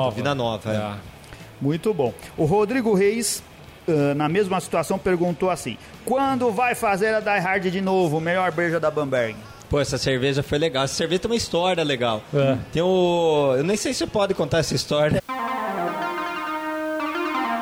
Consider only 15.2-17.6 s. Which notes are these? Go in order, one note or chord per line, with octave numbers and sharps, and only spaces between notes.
C4
A#3
C4
A3
G3
F3
D#4
F4
D#4
F4
D#4
D#4
D4
D#4
F4
D#4
C4
A#3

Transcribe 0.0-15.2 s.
nova. Vida nova, é. É. Muito bom. O Rodrigo Reis, ah, na mesma situação, perguntou assim: quando vai fazer a Die Hard de novo? Melhor breja da Bamberg. Pô, essa cerveja foi legal. Essa cerveja tem uma história legal. É. Tem o. Eu nem sei se você pode contar essa história.